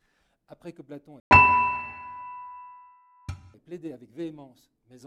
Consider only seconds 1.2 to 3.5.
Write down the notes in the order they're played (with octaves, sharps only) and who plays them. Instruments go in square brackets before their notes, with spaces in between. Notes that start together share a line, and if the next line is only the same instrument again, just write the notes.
[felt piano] B5 E7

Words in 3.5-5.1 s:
ait plaidé avec véhémence, mais